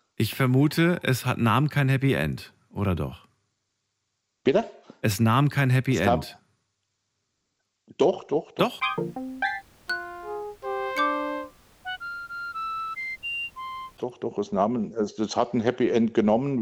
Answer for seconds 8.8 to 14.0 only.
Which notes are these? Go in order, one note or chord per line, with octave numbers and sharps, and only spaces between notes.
G5 C6 D6 D#6 G6 G#6
D3 F3 A#3
C4
G5 G#5 A6 B6 C7
F4 F#6
G#4
G4 C5
D4 D6 G6 C#7
F#5
F6
F6
E6
C7
F7
C6